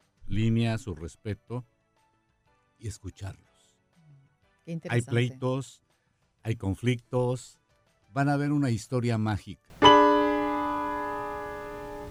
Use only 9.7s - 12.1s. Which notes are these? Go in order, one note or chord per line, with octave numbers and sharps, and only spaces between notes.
D4 G#4 B5 F#7